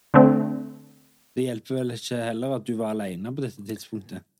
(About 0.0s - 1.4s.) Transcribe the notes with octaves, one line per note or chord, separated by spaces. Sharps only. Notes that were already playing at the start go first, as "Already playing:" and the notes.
D3 A3 C4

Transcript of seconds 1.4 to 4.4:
det hjelper vel ikke heller at du var alene på dette tidspunktet?